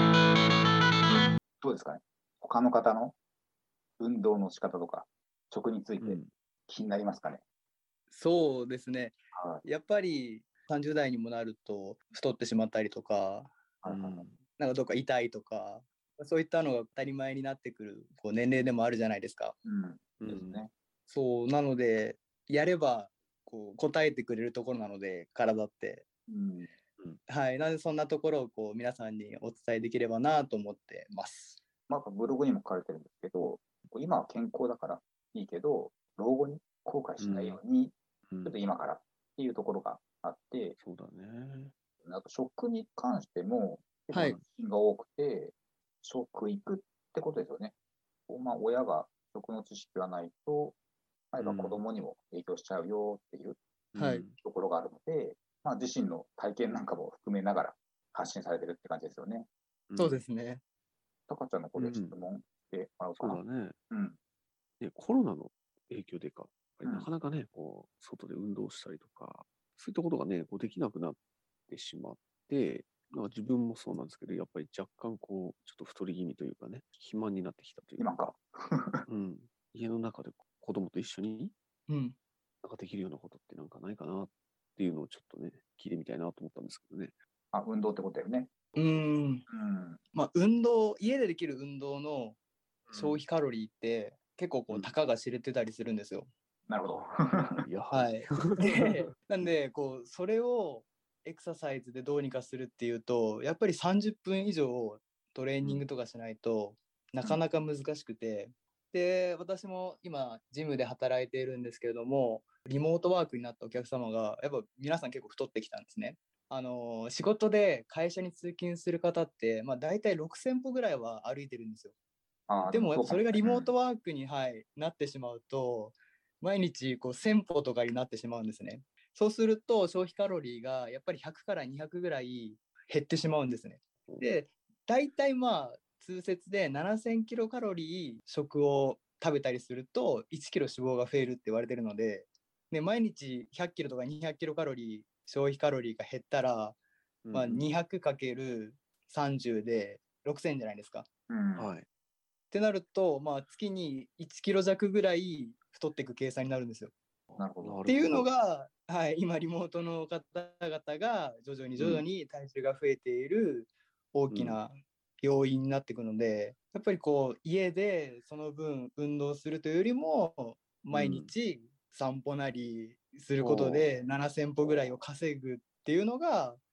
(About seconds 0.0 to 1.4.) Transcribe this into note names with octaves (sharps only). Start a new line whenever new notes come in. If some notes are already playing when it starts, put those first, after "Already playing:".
Already playing: A2 E3 A3
B4
C#5
C#5
A4
B4
A4
E4
A3
B3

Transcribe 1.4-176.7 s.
どうですかね？他の方の運動の仕方とか食についてうん。気になりますかね、そうですね。はやっぱり30代にもなると太ってしまったりとか、はいはいはい。なんかどっか痛いとか、そういったのが当たり前になってくるこう年齢でもあるじゃないですか。うんうんですね。そうなのでやればこう答えてくれるところなので体って。うんはい。なのでそんなところをこう皆さんにお伝えできればなと思ってます。まあ、ブログにも書かれてるんですけど、今は健康だからいいけど、老後に後悔しないように、うんちょっと今からっていうところがあって、そうだね。あと食に関しても、結はい構が多くて、食育ってことですよね。まあ、親が食の知識がないと、まあ、やっぱ子供にも影響しちゃうよっていうはいうんところがあるので、まあ、自身の体験なんかも含めながら発信されてるって感じですよね。そうで。すね。たかちゃんのこれ質問してもらおうかな。そうだね。うん。ね、コロナの影響でか、なかなかね、こう、外で運動したりとか、そういったことがね、こうできなくなってしまって、まあ自分もそうなんですけど、やっぱり若干こう、ちょっと太り気味というかね、肥満になってきたという今か。うん。家の中で子供と一緒にうん。なんかできるようなことってなんかないかなっていうのをちょっとね、聞いてみたいなと思ったんですけどね。あ、運動ってことだよね。うーん。うん。まあ運動家でできる運動の消費カロリーって結構こううんたかが知れてたりするんですよ。なるほど。いや、はい。でなんでこうそれを エクササイズでどうにかするっていうとやっぱり30分以上 トレーニングとかしないとなかなか難しくてで私も今ジムで働いているんですけれどもリモートワークになったお客様がやっぱ皆さん結構太ってきたんですね。あの仕事で会社に通勤する方って、まあ、大体6,000歩ぐらいは歩いてるんですよ。あでもそれがリモートは。ワークに、はい、なってしまうと 毎日こう1000歩とかになってしまうんですね。そうすると消費カロリーがやっぱり100から200ぐらい 減ってしまうんですね。で 大体まあ通説で7000キロカロリー食を食べたりすると1キロ脂肪が増えるって言われてるので で毎日100キロとか200キロカロリー消費カロリーが減ったら、まあ、うん 200×30 で6000じゃないですか。うん。はい。っ てなると、まあ、月に1キロ弱ぐらい太っていく計算になるんですよ。なるほど。っていうのが、はい、今リモートの方々が徐々に徐々に体重が増えている大きな 要因になっていくので、やっぱりこう家でその分運動するというよりも毎日散歩なりすることで7,000歩ぐらいを稼ぐっていうのが